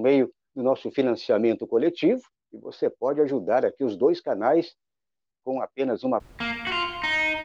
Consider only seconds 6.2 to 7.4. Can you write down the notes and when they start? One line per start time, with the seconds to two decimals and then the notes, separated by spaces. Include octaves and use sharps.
6.40 A#3
6.67 F#4
6.72 F4
7.03 D#4